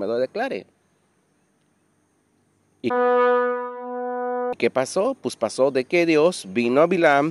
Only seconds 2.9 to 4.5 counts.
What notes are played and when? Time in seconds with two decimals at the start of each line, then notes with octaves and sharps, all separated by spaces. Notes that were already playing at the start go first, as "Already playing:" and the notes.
Already playing: B3
3.78 B3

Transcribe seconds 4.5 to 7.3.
qué pasó? Pues pasó de que Dios vino a Bilam